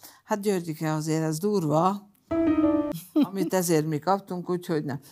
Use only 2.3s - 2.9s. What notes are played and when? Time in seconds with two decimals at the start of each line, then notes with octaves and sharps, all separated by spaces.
2.31 E4
2.47 D#4
2.63 D4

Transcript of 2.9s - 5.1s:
amit ezért mi kaptunk, úgyhogy nem.